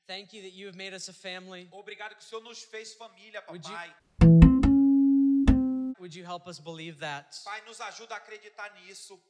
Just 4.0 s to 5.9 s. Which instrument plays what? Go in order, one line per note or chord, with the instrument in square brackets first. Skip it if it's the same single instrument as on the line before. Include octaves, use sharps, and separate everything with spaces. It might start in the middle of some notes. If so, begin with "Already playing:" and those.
[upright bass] E3
C4
C#4
C4